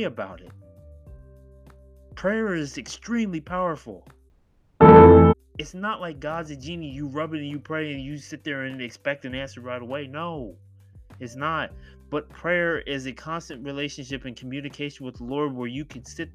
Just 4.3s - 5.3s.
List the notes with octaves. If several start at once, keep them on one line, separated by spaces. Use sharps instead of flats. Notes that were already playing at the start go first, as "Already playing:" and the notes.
F2 E3 A3 A4